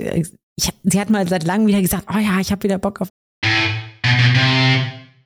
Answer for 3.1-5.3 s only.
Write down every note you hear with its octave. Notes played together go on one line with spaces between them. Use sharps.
A2
B2
B2
C3